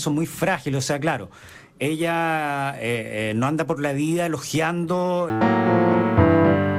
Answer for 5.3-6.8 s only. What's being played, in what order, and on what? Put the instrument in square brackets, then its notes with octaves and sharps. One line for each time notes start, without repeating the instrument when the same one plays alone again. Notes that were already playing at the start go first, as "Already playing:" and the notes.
Already playing: [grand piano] A2
F#3 A#3
[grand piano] A2 [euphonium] F3
[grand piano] F#3 A#3
[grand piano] G2 [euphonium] E3
[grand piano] D3 G3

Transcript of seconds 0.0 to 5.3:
son muy frágiles. O sea, claro, ella no anda por la vida elogiando